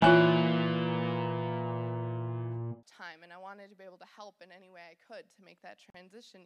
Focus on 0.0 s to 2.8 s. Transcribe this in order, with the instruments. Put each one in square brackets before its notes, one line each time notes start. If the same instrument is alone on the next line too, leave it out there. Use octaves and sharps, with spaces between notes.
[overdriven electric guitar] A#2 [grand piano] E3 F#6 [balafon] F4 C#5 G#5